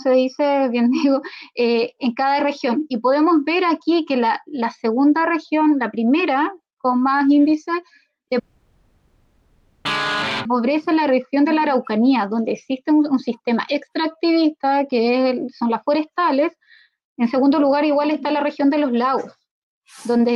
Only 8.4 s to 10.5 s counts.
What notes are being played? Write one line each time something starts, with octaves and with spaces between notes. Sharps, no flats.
D3 G#3
A2 C3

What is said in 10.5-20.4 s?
pobreza en la región de la Araucanía, donde existe un, un sistema extractivista, que es, son las forestales. En segundo lugar, igual está la región de los lagos, donde